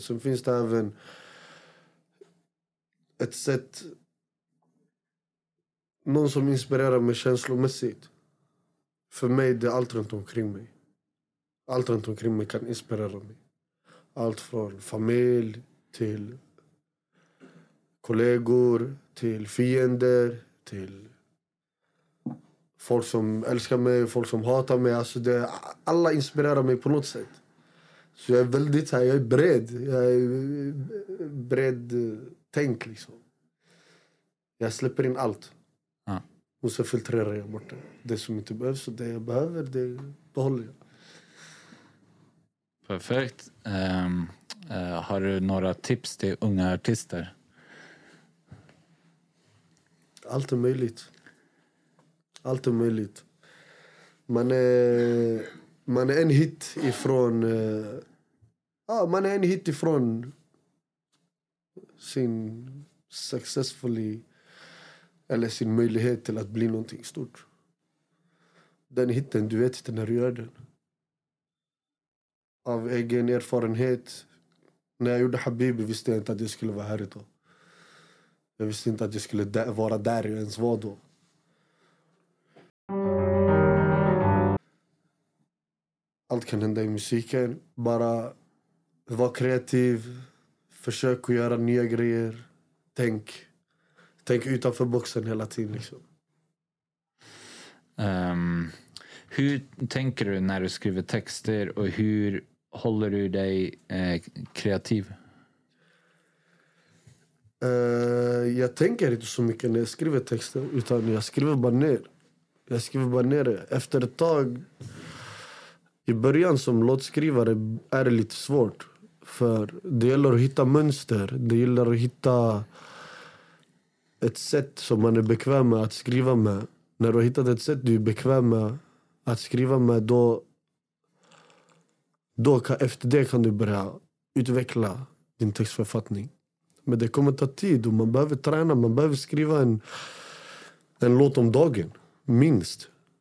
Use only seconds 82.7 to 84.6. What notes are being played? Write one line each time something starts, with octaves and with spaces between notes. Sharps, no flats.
G3
F#2
F#2
G3
D#3
F#1
D#3
G3
F#3
G2
F#3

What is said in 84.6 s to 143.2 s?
Allt kan hända i musiken. Bara var kreativ. Försök att göra nya grejer. Tänk. Tänk utanför boxen hela tiden. Liksom. Um, hur tänker du när du skriver texter och hur håller du dig eh, kreativ? Uh, jag tänker inte så mycket när jag skriver texter. Utan jag skriver bara ner. Jag skriver bara ner det. Efter ett tag. I början som låtskrivare är det lite svårt. För det gäller att hitta mönster. Det gäller att hitta ett sätt som man är bekväm med att skriva med. När du har hittat ett sätt du är bekväm med att skriva med då, då kan, efter det kan du börja utveckla din textförfattning. Men det kommer ta tid och man behöver träna. Man behöver skriva en, en låt om dagen. Minst.